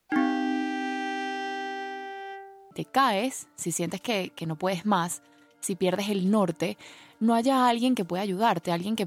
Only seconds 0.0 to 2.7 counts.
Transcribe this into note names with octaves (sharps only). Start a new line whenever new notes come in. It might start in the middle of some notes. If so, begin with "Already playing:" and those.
C4 D#4 G4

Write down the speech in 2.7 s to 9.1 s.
te caes, si sientes que, que no puedes más, si pierdes el norte, no haya alguien que pueda ayudarte, alguien que